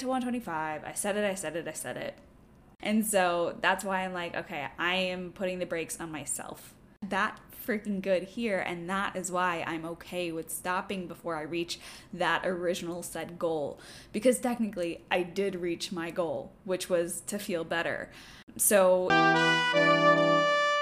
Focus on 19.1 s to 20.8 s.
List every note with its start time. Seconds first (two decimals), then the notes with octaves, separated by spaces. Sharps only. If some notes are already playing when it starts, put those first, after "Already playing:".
Already playing: E3 B3 E4 G4
19.33 B4
19.74 E3 G3 D4 D5
20.15 D5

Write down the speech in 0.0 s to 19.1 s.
to 125. I said it, I said it, I said it. And so that's why I'm like, okay, I am putting the brakes on myself. That freaking good here, and that is why I'm okay with stopping before I reach that original set goal. Because technically, I did reach my goal, which was to feel better. So,